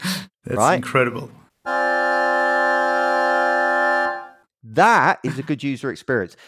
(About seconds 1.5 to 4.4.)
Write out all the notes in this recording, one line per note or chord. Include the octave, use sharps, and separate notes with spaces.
C4 F4 C5 D5 G#5 F6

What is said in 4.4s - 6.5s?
That is a good user experience.